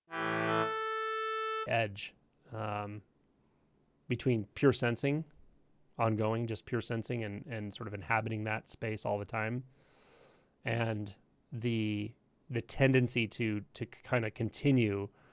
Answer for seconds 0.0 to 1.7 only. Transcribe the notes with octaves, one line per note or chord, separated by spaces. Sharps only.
A2 E3 G4
A4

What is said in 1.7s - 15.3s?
edge um, between pure sensing, ongoing, just pure sensing and and sort of inhabiting that space all the time, and the the tendency to to kind of continue